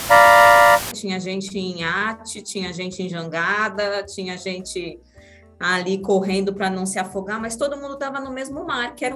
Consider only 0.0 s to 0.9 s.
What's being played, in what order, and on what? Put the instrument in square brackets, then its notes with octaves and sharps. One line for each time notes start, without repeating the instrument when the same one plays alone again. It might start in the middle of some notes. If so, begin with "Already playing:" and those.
[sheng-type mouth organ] D5 F5 A#5 B5